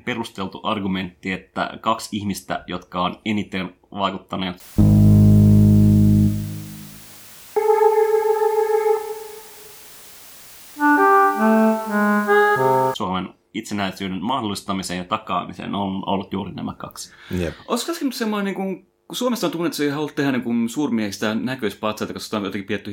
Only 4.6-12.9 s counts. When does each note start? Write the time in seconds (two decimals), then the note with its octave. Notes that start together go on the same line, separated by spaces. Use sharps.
4.78 G#1 G#2
7.56 G#4 A4
10.79 D4
10.98 G4
11.36 A3
11.84 G#3
12.28 G#4
12.57 C3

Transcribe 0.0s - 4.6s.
perusteltu argumentti, että kaksi ihmistä, jotka on eniten vaikuttaneet